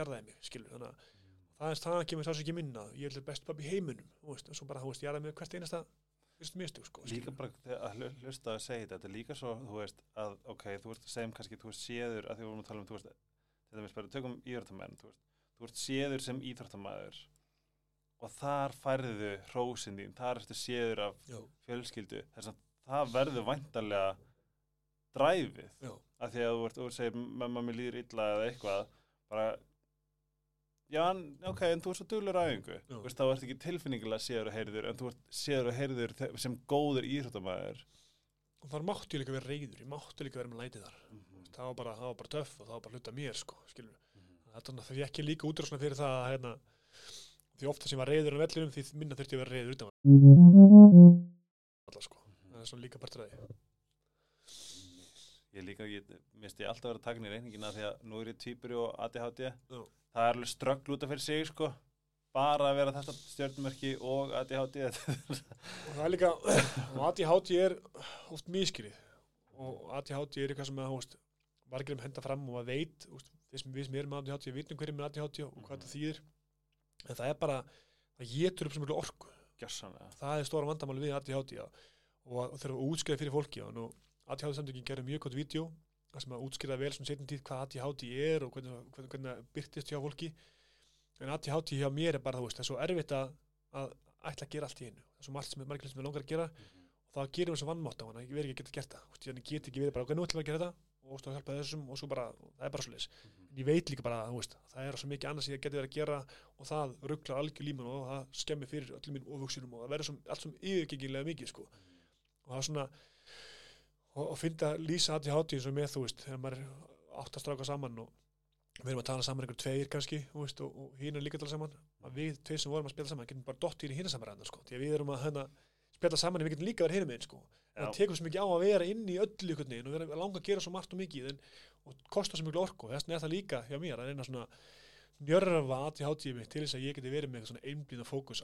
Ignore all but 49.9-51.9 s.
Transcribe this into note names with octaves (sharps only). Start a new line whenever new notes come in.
C#3
C#3
F3
G3
G#3
F3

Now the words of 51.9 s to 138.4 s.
valla sko. Það er svona líka því. Ég líka, ég misti alltaf að vera takin í reyningina því að nú er ég týpuri og ADHD það er alveg ströggl út af fyrir sig sko bara að vera þetta stjörnumerki og ADHD og það er líka ADHD er oft miskilið og ADHD er eitthvað sem að hóst, margir um henda fram og að veit við, sem, við sem erum ADHD, við vitum hverjum með ADHD og hvað það þýðir. En það er bara, það getur upp sem mjög orku. Gjössanlega það er stóra vandamáli við ADHD og, og þegar við útskriða fyrir fólki og ADHD samtökin gerir mjög gott vídeo sem að útskriða vel sem setjum tíð hvað ADHD er og hvernig það byrtist hjá fólki en ADHD hjá mér er bara þú veist, það er svo erfitt að, að ætla að gera allt í einu. Það er svo margt sem er margir hlut sem er langar að gera. Og það gerir við svo vannmátt á hann að verið ekki að geta gert það. Ég get ekki verið bara, ok, nú ætlum við að gera þetta. Og þú hjálpa þessum og svo bara, það er bara svo leis en ég veit líka bara, veist, það er svo mikið annars sem ég geti verið að gera og það rugglar algjör líman og það skemmir fyrir öllum minn ofugsinum og það verður allt sem yfirgengilega mikið sko. og það er svona og, og finna að lýsa ADHD eins og með þú veist, þegar maður átt að stráka saman og við erum að tala saman einhver tveir kannski veist, og, og hinn er líka að tala saman að við tveir sem vorum að spila saman getum bara dott í hinn saman sko, því að við erum að hana, spila saman en við getum líka verið hinum einn sko. Já. það tekur svo mikið á að vera inn í öllu veginn og vera langa að gera svo margt og mikið en, og kostar svo mikið orku þess vegna er það líka hjá mér að reyna svona njörfa að til hátíði mig til þess að ég geti verið með einblíða fókus